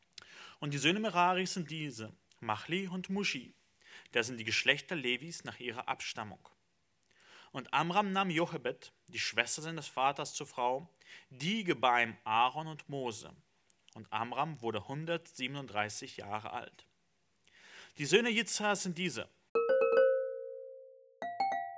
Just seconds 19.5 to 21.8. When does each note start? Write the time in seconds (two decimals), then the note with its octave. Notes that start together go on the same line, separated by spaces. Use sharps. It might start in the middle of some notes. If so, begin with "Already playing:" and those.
19.55 A#4
19.69 C5
19.81 A#4
19.92 A#4
19.97 C5
21.22 F5
21.40 G5
21.52 F5